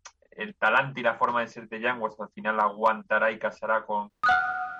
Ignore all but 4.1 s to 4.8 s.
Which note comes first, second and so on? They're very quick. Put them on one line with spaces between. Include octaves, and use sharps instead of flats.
D#6 F#6 F#5 F6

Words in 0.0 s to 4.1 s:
el talante y la forma de ser de Yanguas al final aguantará y casará con,